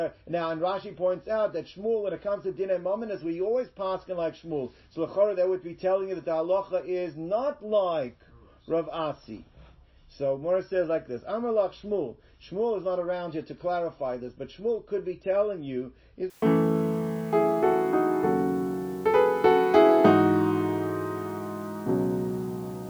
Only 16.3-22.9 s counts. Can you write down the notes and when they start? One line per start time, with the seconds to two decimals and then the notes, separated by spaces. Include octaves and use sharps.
16.42 F#2 E3 A3
17.33 E4 G#4
17.63 F#4 A4
17.93 D#4 F#4
18.23 D#2 C#3 F#3 F#4 A4
19.06 A4
19.14 G#4 B4
19.44 F#4 A4
19.74 E4 G#4
20.04 G#2 E3 D#4 F#4
21.86 C#2 B2 F#3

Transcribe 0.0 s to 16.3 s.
Uh, now, and Rashi points out that Shmuel, when it comes to Dinah Mominus, we always pass like Shmuel. So the Chora that would be telling you that the halacha is not like Rav Asi. So Mora says like this, Amalach Shmuel. Shmuel is not around here to clarify this, but Shmuel could be telling you, is